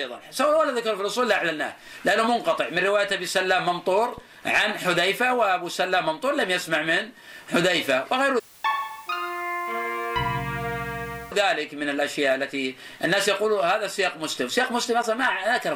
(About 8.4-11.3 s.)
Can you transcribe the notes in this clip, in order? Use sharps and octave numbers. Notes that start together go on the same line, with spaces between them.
A5 C#6
F4 D#6 F6
A#3
B1 C#3 B5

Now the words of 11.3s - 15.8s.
ذلك من الأشياء التي الناس يقولوا هذا سياق مسلم. سياق مسلم أصلا ما ذكر